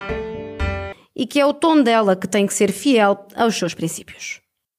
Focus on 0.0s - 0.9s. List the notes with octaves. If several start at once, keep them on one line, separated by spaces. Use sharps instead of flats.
G3
F3 A3
G2
F2 G3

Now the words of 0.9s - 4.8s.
e que é o tom dela que tem que ser fiel aos seus princípios.